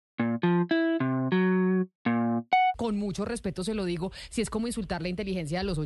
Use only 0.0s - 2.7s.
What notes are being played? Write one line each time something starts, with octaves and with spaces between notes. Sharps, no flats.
A#2
F3
E4
C3
F#3
A#2
F#5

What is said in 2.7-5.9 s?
con mucho respeto se lo digo, si es como insultar la inteligencia de los oyentes